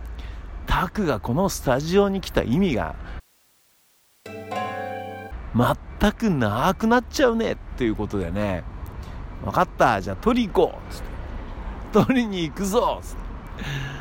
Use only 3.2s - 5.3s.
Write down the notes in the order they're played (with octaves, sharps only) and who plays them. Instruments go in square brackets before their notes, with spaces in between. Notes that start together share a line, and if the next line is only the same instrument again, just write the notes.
[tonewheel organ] G2 A3 G5 [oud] E5
[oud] C4 C#5 [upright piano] F#5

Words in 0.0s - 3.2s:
タクがこのスタジオに来た意味が